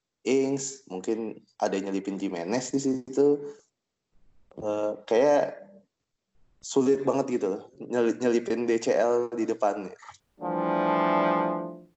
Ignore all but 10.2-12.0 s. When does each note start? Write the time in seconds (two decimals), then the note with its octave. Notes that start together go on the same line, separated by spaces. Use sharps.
10.40 E3 F3 G3 A3 D4